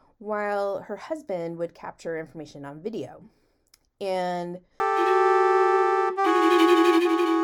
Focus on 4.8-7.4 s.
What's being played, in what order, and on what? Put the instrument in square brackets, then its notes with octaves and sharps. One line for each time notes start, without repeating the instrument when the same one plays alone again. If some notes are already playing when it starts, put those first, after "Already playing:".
Already playing: [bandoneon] G4 A4
[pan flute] F4
F#4
[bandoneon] G4
[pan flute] E4 [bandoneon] F#4 G#4
[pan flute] F4
E4
F4
E4
F4
E4
F4
E4
F4
[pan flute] E4 [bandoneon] F#4 G#4
[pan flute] F4
E4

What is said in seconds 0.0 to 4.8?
while her husband would capture information on video. And